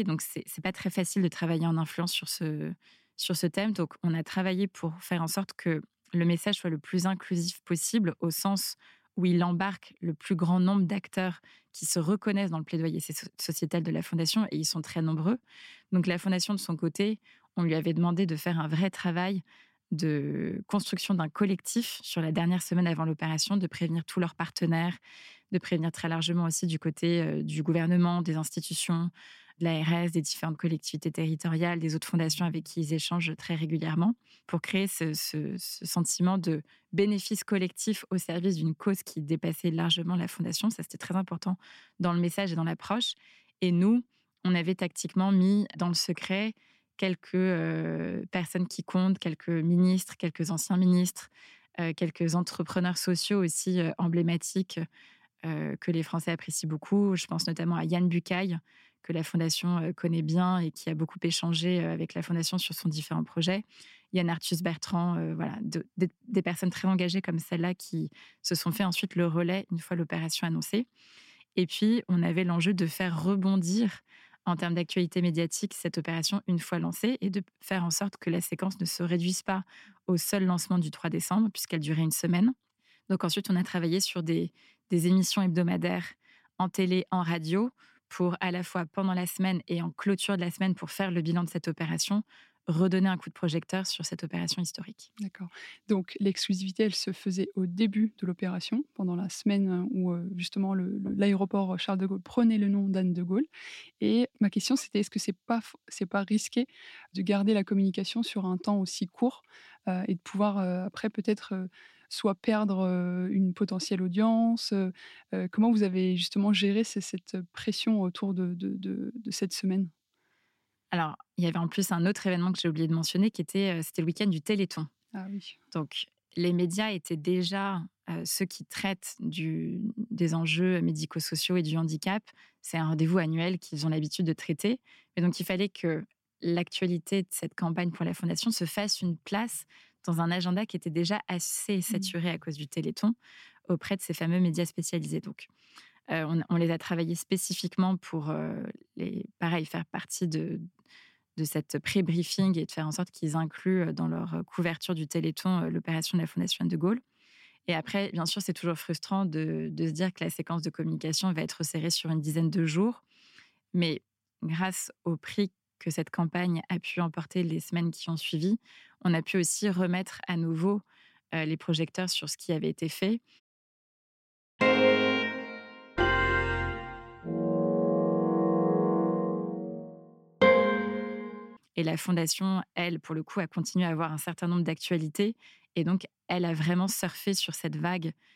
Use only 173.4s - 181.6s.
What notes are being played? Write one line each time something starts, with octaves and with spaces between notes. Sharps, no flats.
G#2 A3 C4 F#4 A#4 C5
F1 A#3 F4 G4 C5 F#7
E3 F#3 G#3 A#3
G#3 A#3 A#4 C5